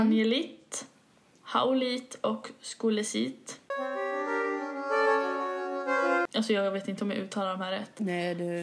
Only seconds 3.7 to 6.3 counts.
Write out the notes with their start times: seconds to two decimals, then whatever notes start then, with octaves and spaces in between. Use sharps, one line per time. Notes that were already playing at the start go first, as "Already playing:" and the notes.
Already playing: C#5
3.79 C4
3.95 G4
4.12 D4
4.26 G4 A#4
4.44 D4
4.59 C#4
4.74 C#4
4.90 A4 D5
5.06 C#4 C#5
5.22 F#4
5.39 F#4
5.55 C#4
5.71 C#4
5.86 C#4 C5
5.97 B4
6.03 F4
6.08 C5